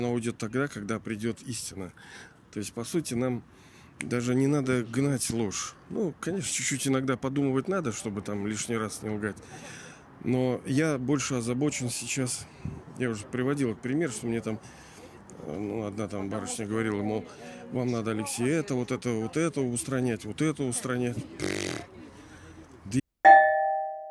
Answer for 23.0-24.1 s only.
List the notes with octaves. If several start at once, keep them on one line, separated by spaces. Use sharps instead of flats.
D#5 E5 G5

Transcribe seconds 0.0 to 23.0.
она уйдет тогда, когда придет истина. То есть, по сути, нам даже не надо гнать ложь. Ну, конечно, чуть-чуть иногда подумывать надо, чтобы там лишний раз не лгать. Но я больше озабочен сейчас. Я уже приводил пример, что мне там ну, одна там барышня говорила, мол, вам надо, Алексей, это, вот это, вот это устранять, вот это устранять. Да